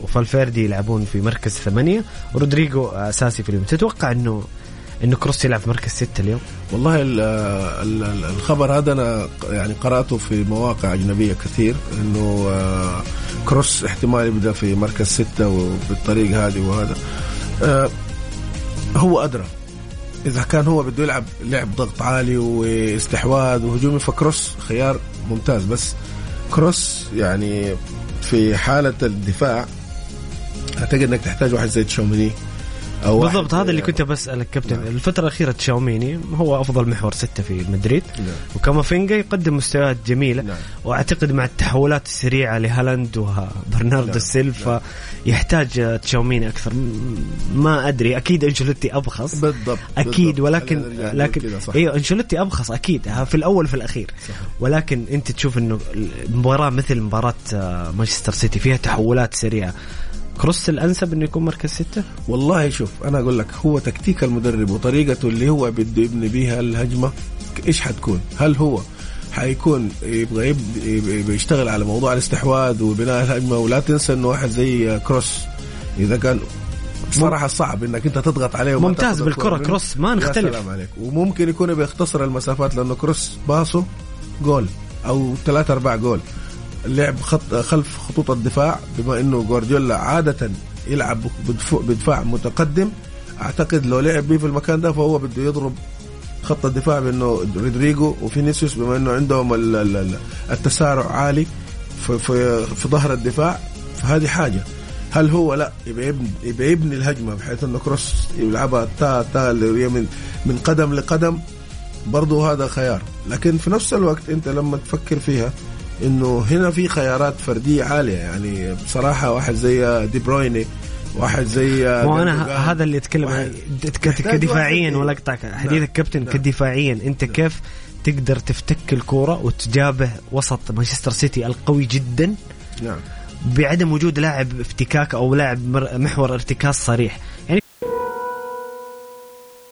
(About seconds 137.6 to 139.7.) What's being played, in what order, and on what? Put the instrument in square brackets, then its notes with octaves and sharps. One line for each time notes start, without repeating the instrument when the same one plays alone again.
[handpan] A#4 B4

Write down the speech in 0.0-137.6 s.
وفالفيردي يلعبون في مركز ثمانية. ورودريجو أساسي في اليوم. تتوقع انه إنه كروس يلعب في مركز ستة اليوم؟ والله ال ال ال الخبر هذا أنا يعني قرأته في مواقع أجنبية كثير إنه آه، كروس احتمال يبدأ في مركز ستة وبالطريقه هذه وهذا. آه، هو أدرى. إذا كان هو بده يلعب لعب ضغط عالي واستحواذ وهجومي فكروس خيار ممتاز. بس كروس يعني في حالة الدفاع أعتقد إنك تحتاج واحد زي تشاوميني. بالضبط هذا اللي كنت بسألك كابتن نعم. الفترة الأخيرة تشاوميني هو أفضل محور ستة في مدريد نعم. وكامافينجا يقدم مستويات جميلة نعم. وأعتقد مع التحولات السريعة لهالاند وبرناردو نعم. سيلفا نعم. يحتاج تشاوميني أكثر ما أدري أكيد انشلوتي أبخص بالضبط أكيد بالضبط. ولكن لكن إيوه انشلوتي أبخص أكيد في الأول وفي الأخير صح. ولكن أنت تشوف إنه مباراه مثل مباراة آه، مانشستر سيتي فيها تحولات سريعة cross الأنسب إنه يكون مركز ستة؟ والله شوف أنا أقول لك هو تكتيك المدرب وطريقته اللي هو بده يبني بيها الهجمة إيش حتكون؟ هل هو حيكون يبغى يشتغل على موضوع الاستحواذ وبناء الهجمة؟ ولا تنسى إنه واحد زي كروس إذا كان صراحة صعب إنك أنت تضغط عليه ممتاز بالكرة كروس ما نختلف. سلام عليك. وممكن يكون بيختصر المسافات لأنه كروس باصه جول أو ثلاثة أربع جول. اللعب خط خلف خطوط الدفاع بما إنه جوارديولا عادة يلعب بدفاع متقدم. أعتقد لو لعب بيه في المكان ده فهو بده يضرب خط الدفاع بإنه رودريجو وفينيسيوس بما إنه عندهم التسارع عالي في, في, في ظهر الدفاع. فهذه حاجة. هل هو؟ لا يبني يبقى يبني الهجمة بحيث إنه كروس يلعبها تا تا من من قدم لقدم. برضه هذا خيار. لكن في نفس الوقت أنت لما تفكر فيها إنه هنا في خيارات فردية عالية. يعني بصراحة واحد زي دي برويني واحد زي مو أنا هذا اللي أتكلم كدفاعيا ولا أقطعك. حديثك نعم. كابتن نعم. كدفاعيا. أنت نعم. كيف تقدر تفتك الكورة وتجابه وسط مانشستر سيتي القوي جدا؟ نعم. بعدم وجود لاعب افتكاك أو لاعب محور ارتكاز صريح. يعني